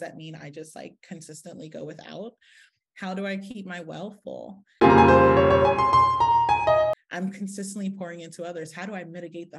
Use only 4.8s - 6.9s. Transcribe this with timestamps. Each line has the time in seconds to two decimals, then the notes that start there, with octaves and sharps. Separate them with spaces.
4.81 F2 C#3 G3 A#3 F4 G#5
4.90 A#5
4.98 G#5
5.08 C5
5.37 C#5
5.50 C#5
5.65 G#5
5.78 C6
5.93 C6
6.20 A#5
6.49 G#5
6.67 D#5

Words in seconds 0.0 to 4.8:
that mean I just like consistently go without? How do I keep my well full?